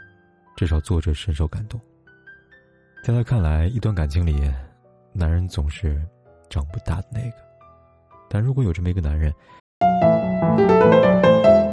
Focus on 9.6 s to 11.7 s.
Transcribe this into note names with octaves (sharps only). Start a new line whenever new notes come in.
B1 F5
A2 E3 E5
B1
A2 E3
B1 G4
A4
A2 E3 B4
C5
B1 D5
A2 E3 C5
E1 E5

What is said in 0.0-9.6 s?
至少作者深受感动。在他看来，一段感情里，男人总是长不大的那个。但如果有这么一个男人，